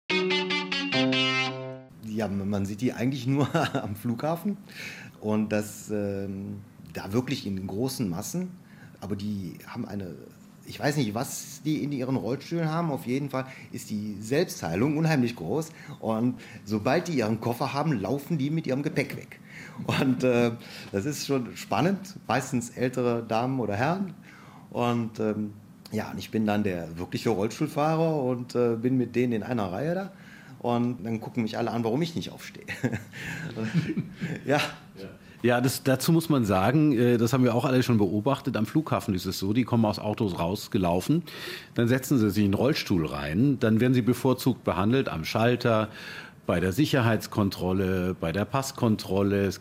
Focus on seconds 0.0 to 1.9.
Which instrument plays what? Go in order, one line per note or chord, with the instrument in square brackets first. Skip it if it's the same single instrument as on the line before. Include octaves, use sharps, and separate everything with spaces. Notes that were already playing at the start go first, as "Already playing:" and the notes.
[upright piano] F#3 [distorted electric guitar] D#4
[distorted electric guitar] D4
D4
C#4
[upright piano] C3 [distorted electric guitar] C4
[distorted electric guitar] C4